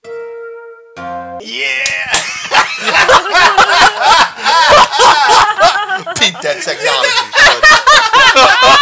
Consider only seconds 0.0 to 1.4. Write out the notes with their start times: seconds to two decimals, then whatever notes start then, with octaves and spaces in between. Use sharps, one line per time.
0.04 A#4 E5
0.96 F2 F4 C5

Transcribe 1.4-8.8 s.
Yeah, Peep that technology.